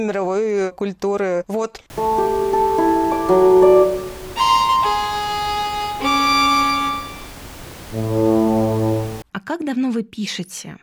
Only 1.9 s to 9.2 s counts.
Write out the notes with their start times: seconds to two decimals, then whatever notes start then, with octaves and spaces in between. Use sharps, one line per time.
1.97 A3
2.18 G4
2.53 A4
2.78 E4
3.11 D6
3.29 F#3
3.62 D5
4.37 A#5 C6
4.83 G#4
6.01 C#4 D6
7.93 A2